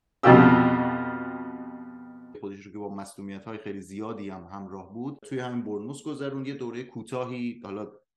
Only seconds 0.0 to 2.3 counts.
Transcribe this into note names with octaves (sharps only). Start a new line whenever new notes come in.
F2 B2 F3 F#4 G4 E6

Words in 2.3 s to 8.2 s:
خودش رو که با مسئولیت های خیلی زیادی هم همراه بود توی همین بورنموث گذرون یه دوره کوتاهی حالا